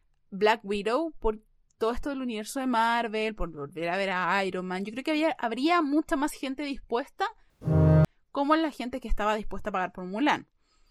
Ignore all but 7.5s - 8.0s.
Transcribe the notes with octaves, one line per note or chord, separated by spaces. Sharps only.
F2 C3 D#3